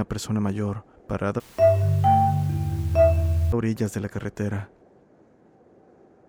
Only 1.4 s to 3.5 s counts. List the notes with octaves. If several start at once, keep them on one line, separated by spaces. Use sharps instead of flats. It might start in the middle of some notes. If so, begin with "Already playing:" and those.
G2 E5
D3
A3 G5
D3
E2
E2
E2 E5
E2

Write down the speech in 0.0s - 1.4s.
persona mayor, parada